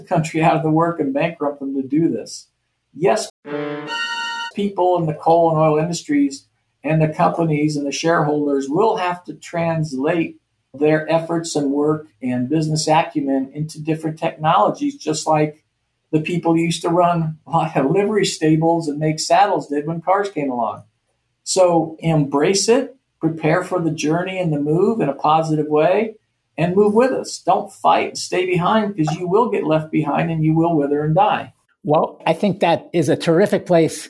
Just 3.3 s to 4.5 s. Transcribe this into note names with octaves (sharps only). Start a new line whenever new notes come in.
D3 D#3
A#5 F6 F#6